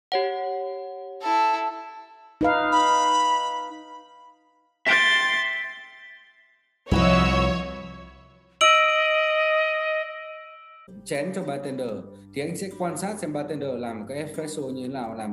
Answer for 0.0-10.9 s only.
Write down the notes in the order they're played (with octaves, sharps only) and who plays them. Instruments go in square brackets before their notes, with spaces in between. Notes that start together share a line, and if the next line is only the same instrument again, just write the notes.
[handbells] G4 C#5 F#5
[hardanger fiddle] E4 A4
[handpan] D#4 B4 F5
[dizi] B5
[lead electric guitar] E5 G5 [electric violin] C6 A6
[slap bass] C2 [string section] F3 D#5 E6 [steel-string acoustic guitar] E4 F#4 B4 [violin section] C#5
[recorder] D#5 [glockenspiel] E6 D7 F#7